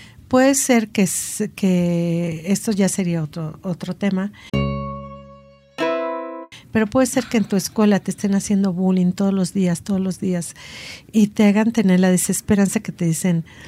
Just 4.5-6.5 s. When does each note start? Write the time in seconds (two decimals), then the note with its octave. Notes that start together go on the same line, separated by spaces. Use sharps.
4.54 C#2 C#5
5.78 C4 E4 B4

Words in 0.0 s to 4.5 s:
puede ser que, que esto ya sería otro, otro tema,